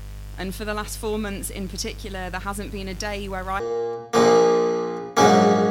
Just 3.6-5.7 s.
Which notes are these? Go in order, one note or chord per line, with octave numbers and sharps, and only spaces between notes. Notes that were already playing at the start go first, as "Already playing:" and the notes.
Already playing: A#2 A#3
A#1 A#2 F3 A#3
A#1 G#2 F#3 A#3 C#4